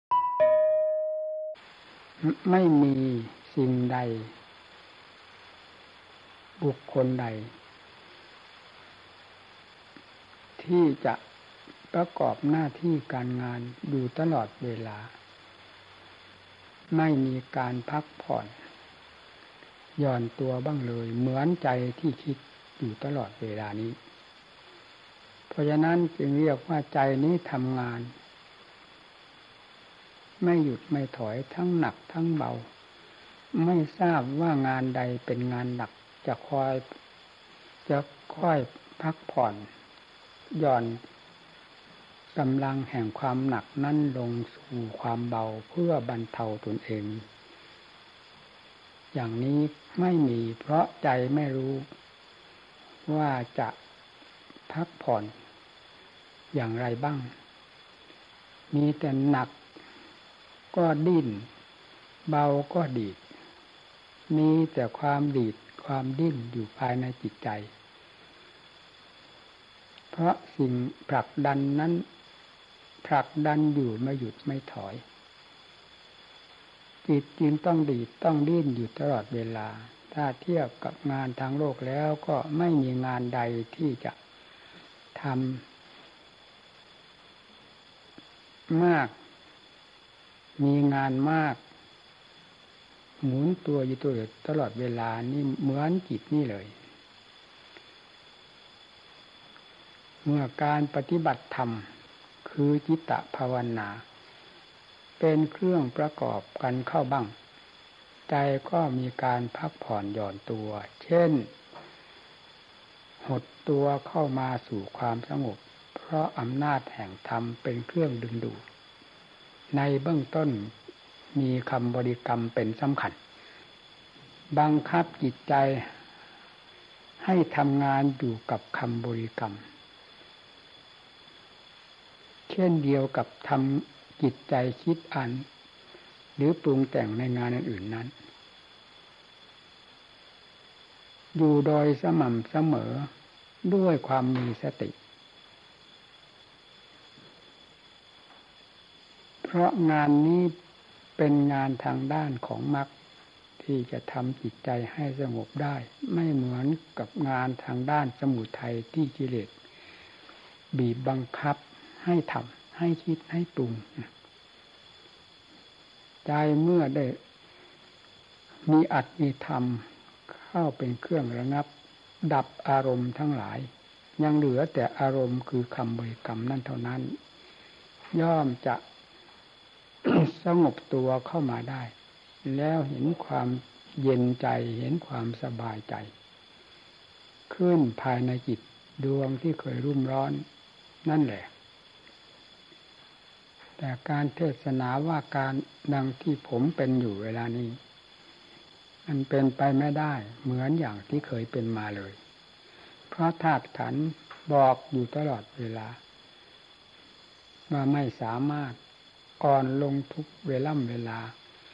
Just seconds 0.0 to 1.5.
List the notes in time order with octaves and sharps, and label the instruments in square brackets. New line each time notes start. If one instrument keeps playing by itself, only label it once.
[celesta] B5
D#5